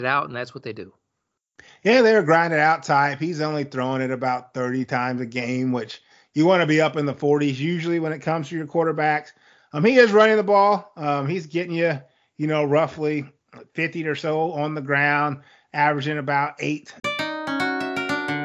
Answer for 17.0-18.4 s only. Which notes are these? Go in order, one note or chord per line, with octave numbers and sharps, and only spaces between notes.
D5
D#4
C#4
F#4
E5
A#4
D4
D3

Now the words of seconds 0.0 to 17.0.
it out, and that's what they do. Yeah, they're grinded out type. He's only throwing it about 30 times a game, which you want to be up in the 40s usually when it comes to your quarterbacks. Um, he is running the ball. Um, he's getting you, you know, roughly 50 or so on the ground, averaging about eight